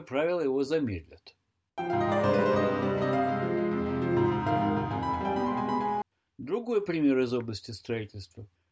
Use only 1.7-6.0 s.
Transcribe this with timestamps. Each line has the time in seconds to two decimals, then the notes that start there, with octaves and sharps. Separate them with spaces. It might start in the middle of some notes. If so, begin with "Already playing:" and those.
1.78 F3 G5
1.90 F5
1.93 G#2
2.01 D#5
2.09 G#3 D5
2.23 G2 C5
2.33 B4
2.38 G3
2.46 C5
2.53 G2 D#5
2.68 C3
2.82 G3
2.98 C3 D#5
3.12 C3 F5
3.28 G#3
3.42 F3
3.57 G#3
3.71 F2
3.86 C3
4.02 F3
4.17 G#2
4.32 G#2
4.46 D#3 F5
4.61 G#2
4.77 G#2
4.91 F2 G#5
5.03 F2 B5
5.13 G#5
5.20 G3 G5
5.36 B2 B5
5.46 C6
5.50 G#3
5.57 G#5
5.66 B2 B5
5.81 G#3 G#5